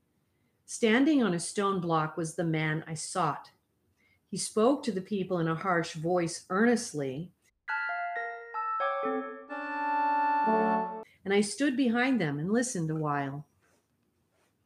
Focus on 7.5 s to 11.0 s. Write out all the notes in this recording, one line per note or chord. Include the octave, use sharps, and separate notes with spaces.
A5 F6 F#6 G#6 B6
F5
A#4 A#6
A5 E6
C#5 F#5 G5 D6 G#6
C4 A4
C#4 D4 A5
F#3 A3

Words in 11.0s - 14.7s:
and I stood behind them and listened a while.